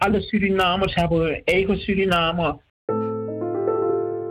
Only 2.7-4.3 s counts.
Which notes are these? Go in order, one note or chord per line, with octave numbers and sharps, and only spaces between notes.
A2 A3 C4 A4
D#4
F4
G4
A4
G4
F4
G4